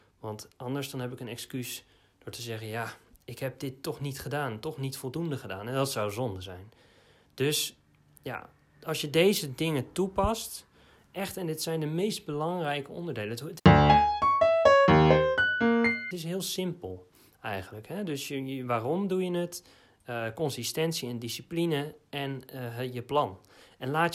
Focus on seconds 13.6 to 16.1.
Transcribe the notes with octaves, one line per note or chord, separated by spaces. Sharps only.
D2
G#5
C#6
E5
C#5
D#2
C5
F#6
A#3
C7